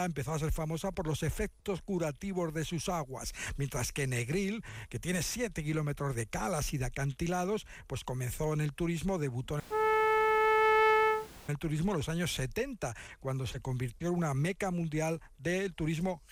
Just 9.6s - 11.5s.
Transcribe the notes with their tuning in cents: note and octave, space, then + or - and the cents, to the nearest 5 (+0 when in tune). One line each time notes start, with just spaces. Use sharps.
A4 -15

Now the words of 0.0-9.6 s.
empezó a ser famosa por los efectos curativos de sus aguas, mientras que Negril, que tiene 7 kilómetros de calas y de acantilados, pues comenzó en el turismo, debutó en